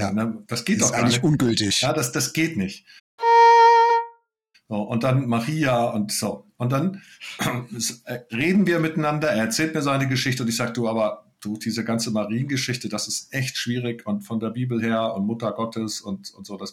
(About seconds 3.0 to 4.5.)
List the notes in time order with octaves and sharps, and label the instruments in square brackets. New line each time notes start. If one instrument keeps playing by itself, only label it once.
[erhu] A#4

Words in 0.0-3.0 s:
Ja, ne? das geht das doch gar eigentlich nicht. ungültig. Ja, das, das geht nicht.